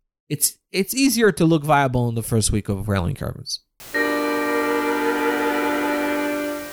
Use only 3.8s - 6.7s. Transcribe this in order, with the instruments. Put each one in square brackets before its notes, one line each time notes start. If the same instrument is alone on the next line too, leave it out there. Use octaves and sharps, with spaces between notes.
[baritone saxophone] B2 [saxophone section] F3 G3 D4 [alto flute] A#4 [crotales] A#6